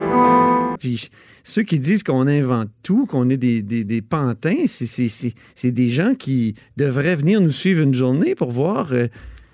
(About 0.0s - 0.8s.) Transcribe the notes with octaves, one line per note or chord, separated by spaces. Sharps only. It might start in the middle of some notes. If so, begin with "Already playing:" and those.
Already playing: E3 F3 G3 A3
B3
F3 A3